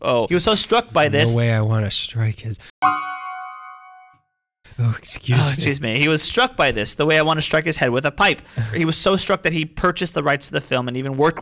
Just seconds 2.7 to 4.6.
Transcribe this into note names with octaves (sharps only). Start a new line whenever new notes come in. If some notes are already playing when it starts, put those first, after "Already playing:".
F#5 C6 C#6 D#6 F6